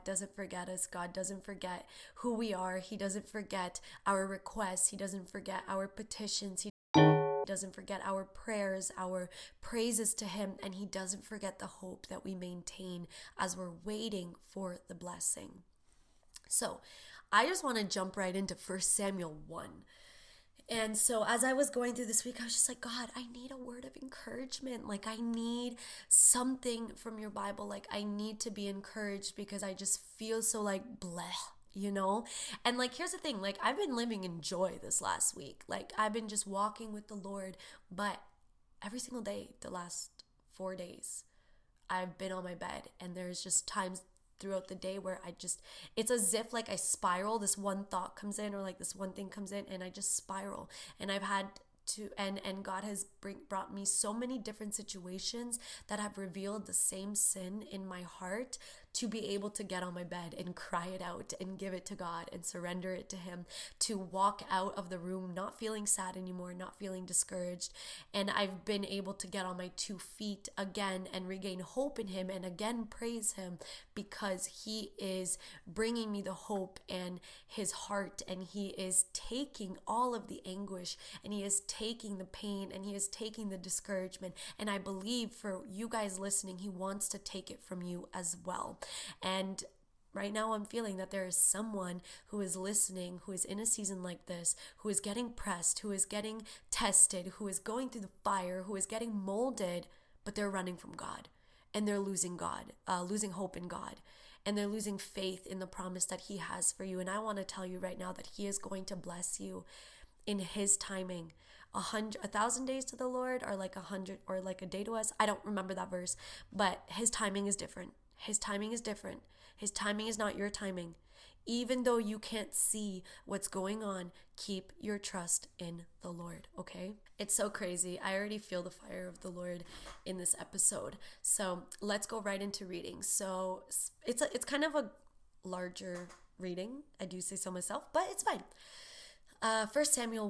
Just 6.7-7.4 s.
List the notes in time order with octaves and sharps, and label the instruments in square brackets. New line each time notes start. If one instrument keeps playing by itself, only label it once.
[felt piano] D#3 [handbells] G#4 C#5 F#5 A5